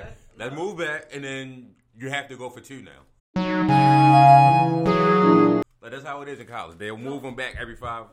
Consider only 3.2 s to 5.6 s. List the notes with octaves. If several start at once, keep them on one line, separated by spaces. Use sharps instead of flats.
F#3 D#4
C#3 G#5
F5
E3
F#3 G#4
A#2 D4 E4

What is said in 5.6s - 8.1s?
Like, that's how it is in college. They'll move them back every five.